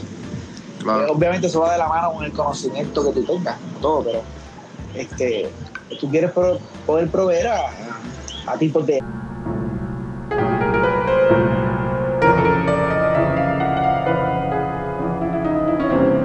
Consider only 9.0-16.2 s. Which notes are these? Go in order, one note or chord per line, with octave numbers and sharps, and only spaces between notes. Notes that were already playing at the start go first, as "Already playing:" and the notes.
Already playing: C2 A#2 F#3 A3
C2 A#2 F#3 A3
G#4
C2 A#2 F#3 A3 G4
A#4
A#4
B4
C5
C2 A#2 F#3 A3
F2 C#3 E3 A#4
A4
A#4
D5
D#5
F2 C#3 E3 E5
F5
F#5
F#5
F5
F2 C#3 E3 B4
G#4
F2 C#3 E3
E4
E4
D#4
E4
C#4
E2 C3 E3 G3 A#3 C4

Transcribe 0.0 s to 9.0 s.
Eh, obviamente eso va de la mano con el conocimiento que tú tengas, todo, pero este, tú quieres poder proveer a, a tipos de